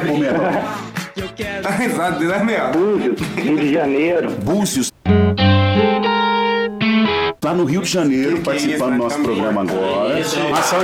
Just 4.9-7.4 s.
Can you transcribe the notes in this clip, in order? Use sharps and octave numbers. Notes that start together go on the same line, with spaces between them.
F#2 G#3
G2 C4
G#3 G4 A4
A#4 A#5
A3
E4 G#4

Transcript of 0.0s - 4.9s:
momento? Dá risada dele, é mesmo? Búzios, Rio de Janeiro. Búzios,